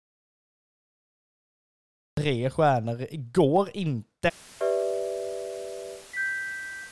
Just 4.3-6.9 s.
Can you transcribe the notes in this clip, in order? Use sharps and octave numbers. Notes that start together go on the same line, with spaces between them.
G4 B4 D5 E5
G6 B6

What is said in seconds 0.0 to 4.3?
tre stjärnor går inte